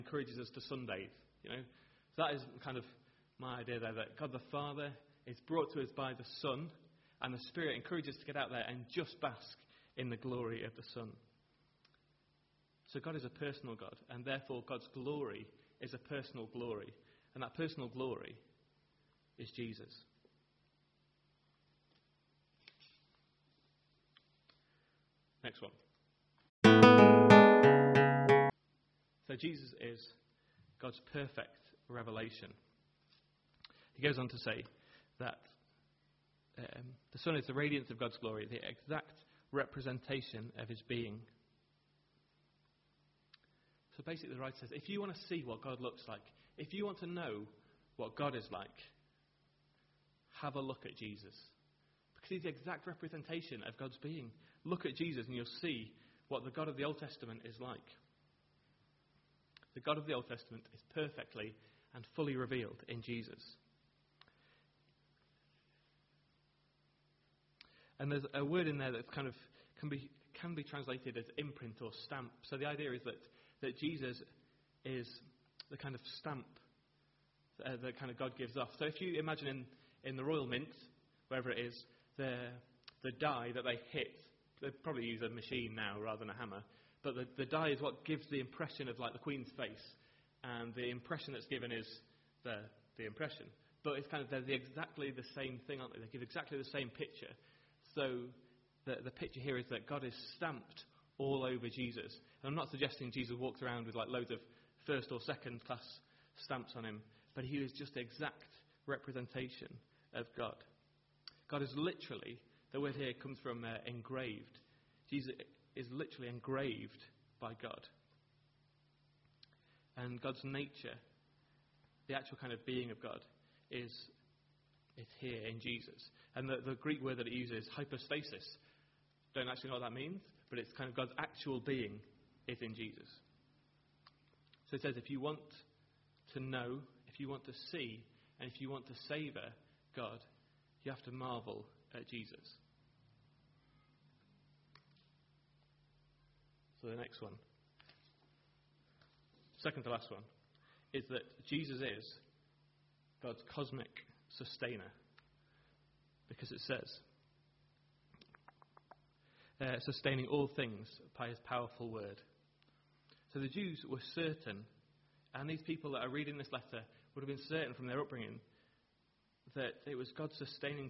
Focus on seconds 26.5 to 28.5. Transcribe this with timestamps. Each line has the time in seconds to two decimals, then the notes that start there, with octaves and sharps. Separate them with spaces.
26.64 A2 B3
26.83 B3
26.98 G#3
27.30 G#3 D4
27.63 C#3
27.95 C#3
28.29 C#3